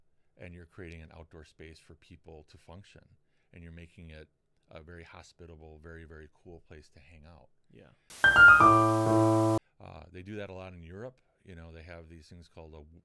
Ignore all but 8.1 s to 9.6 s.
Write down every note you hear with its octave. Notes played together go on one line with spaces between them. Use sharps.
G6
F6
D#6
A2 D6
A2